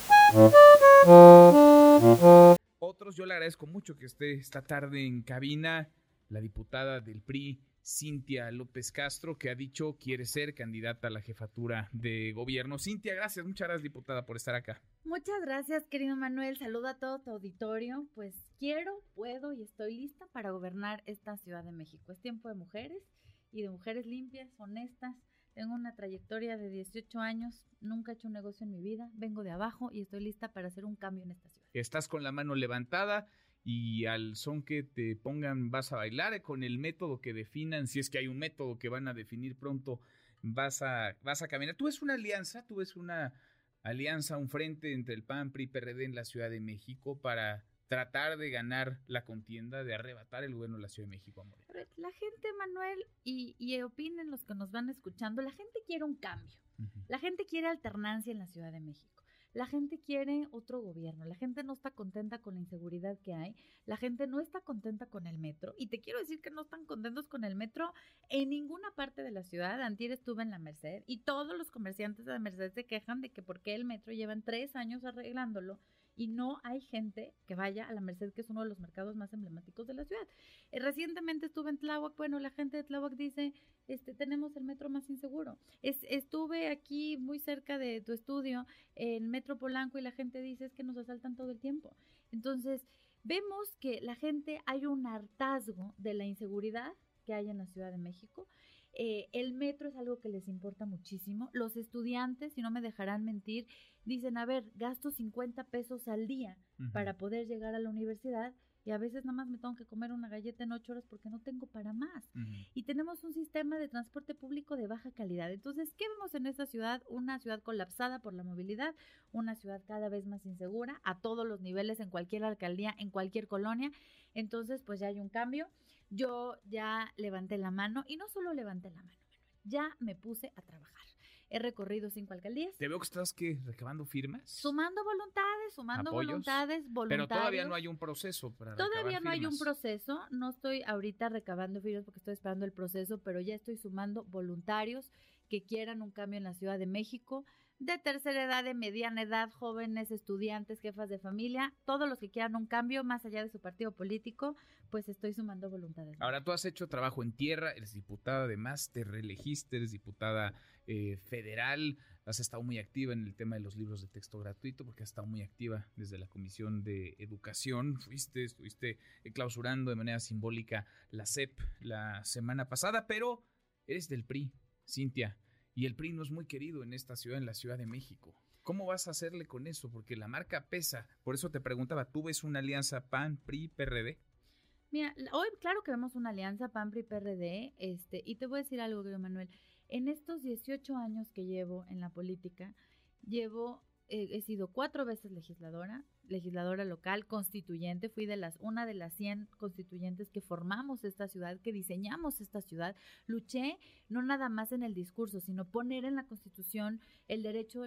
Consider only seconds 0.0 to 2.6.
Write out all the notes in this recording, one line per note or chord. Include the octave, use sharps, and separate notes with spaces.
G#5
A2
D5
C#5
F3
D4
A#2
F3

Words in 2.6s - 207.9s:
otros. Yo le agradezco mucho que esté esta tarde en cabina la diputada del PRI, Cintia López Castro, que ha dicho quiere ser candidata a la jefatura de gobierno. Cintia, gracias, muchas gracias, diputada, por estar acá. Muchas gracias, querido Manuel. Saludo a todo tu auditorio. Pues quiero, puedo y estoy lista para gobernar esta Ciudad de México. Es tiempo de mujeres y de mujeres limpias, honestas. Tengo una trayectoria de 18 años, nunca he hecho un negocio en mi vida, vengo de abajo y estoy lista para hacer un cambio en esta ciudad. Estás con la mano levantada y al son que te pongan vas a bailar con el método que definan, si es que hay un método que van a definir pronto, vas a, vas a caminar. Tú ves una alianza, tú ves una alianza, un frente entre el PAN, PRI, PRD en la Ciudad de México para tratar de ganar la contienda, de arrebatar el gobierno de la Ciudad de México a Morena. La gente, Manuel, y, y opinen los que nos van escuchando, la gente quiere un cambio. La gente quiere alternancia en la Ciudad de México. La gente quiere otro gobierno, la gente no está contenta con la inseguridad que hay, la gente no está contenta con el metro y te quiero decir que no están contentos con el metro en ninguna parte de la ciudad. Antier estuve en la Merced y todos los comerciantes de la Merced se quejan de que porque el metro llevan tres años arreglándolo y no hay gente que vaya a la Merced, que es uno de los mercados más emblemáticos de la ciudad. Eh, recientemente estuve en Tláhuac, bueno, la gente de Tláhuac dice, este, tenemos el metro más inseguro. Es, estuve aquí muy cerca de tu estudio, en Metro Polanco, y la gente dice, es que nos asaltan todo el tiempo. Entonces, vemos que la gente hay un hartazgo de la inseguridad que hay en la Ciudad de México eh, el metro es algo que les importa muchísimo. Los estudiantes, si no me dejarán mentir, dicen, a ver, gasto 50 pesos al día para poder llegar a la universidad y a veces nada más me tengo que comer una galleta en ocho horas porque no tengo para más. Y tenemos un sistema de transporte público de baja calidad. Entonces, ¿qué vemos en esta ciudad? Una ciudad colapsada por la movilidad, una ciudad cada vez más insegura a todos los niveles, en cualquier alcaldía, en cualquier colonia. Entonces, pues ya hay un cambio. Yo ya levanté la mano y no solo levanté la mano ya me puse a trabajar. He recorrido cinco alcaldías. Te veo que estás que recabando firmas. Sumando voluntades, sumando voluntades, voluntarios. Pero todavía no hay un proceso para Todavía no hay un proceso. No estoy ahorita recabando firmas porque estoy esperando el proceso, pero ya estoy sumando voluntarios que quieran un cambio en la Ciudad de México de tercera edad, de mediana edad, jóvenes, estudiantes, jefas de familia, todos los que quieran un cambio más allá de su partido político, pues estoy sumando voluntades. Ahora, tú has hecho trabajo en tierra, eres diputada además, te reelegiste, eres diputada eh, federal, has estado muy activa en el tema de los libros de texto gratuito, porque has estado muy activa desde la Comisión de Educación, fuiste, estuviste clausurando de manera simbólica la CEP la semana pasada, pero eres del PRI, Cintia y el PRI no es muy querido en esta ciudad, en la Ciudad de México. ¿Cómo vas a hacerle con eso? Porque la marca pesa. Por eso te preguntaba, ¿tú ves una alianza PAN, PRI, PRD? Mira, hoy claro que vemos una alianza PAN, PRI, PRD, este, y te voy a decir algo, Manuel. En estos 18 años que llevo en la política, llevo he sido cuatro veces legisladora, legisladora local, constituyente, fui de las una de las 100 constituyentes que formamos esta ciudad, que diseñamos esta ciudad. Luché no nada más en el discurso, sino poner en la Constitución el derecho a